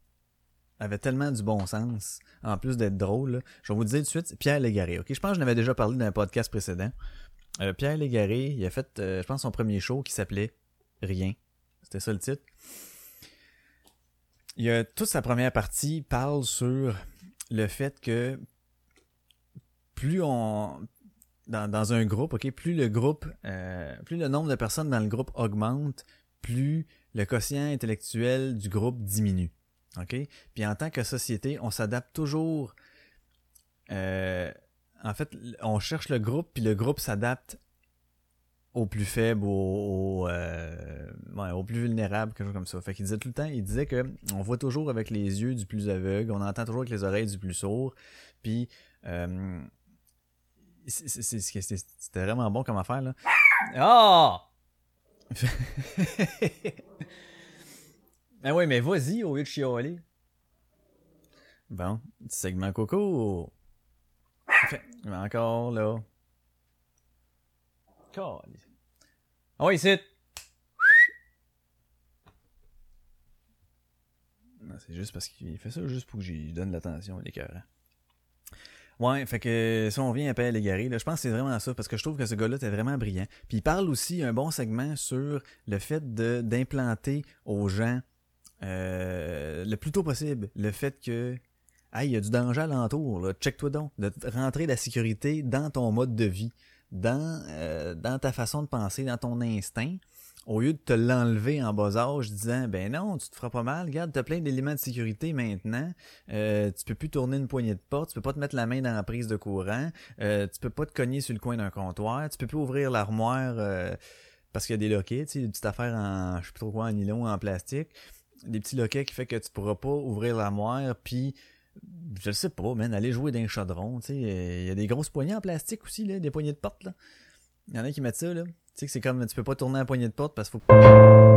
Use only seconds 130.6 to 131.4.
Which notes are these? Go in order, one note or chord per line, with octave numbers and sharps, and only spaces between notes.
A2 C5
A2 C5